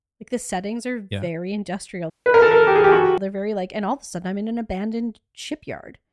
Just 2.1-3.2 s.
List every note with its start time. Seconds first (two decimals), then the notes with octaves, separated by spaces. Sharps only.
2.26 B4
2.34 A#4
2.42 A4
2.51 A#4
2.67 G4
2.76 G#4
2.84 G4
2.92 F#4